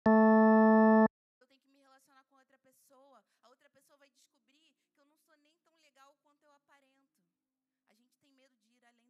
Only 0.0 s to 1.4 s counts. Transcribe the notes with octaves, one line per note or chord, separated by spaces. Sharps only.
A3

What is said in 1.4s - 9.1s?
eu tenho que me relacionar com outra pessoa. A outra pessoa vai descobrir que eu não sou nem tão legal quanto eu aparento. A gente tem medo de ir além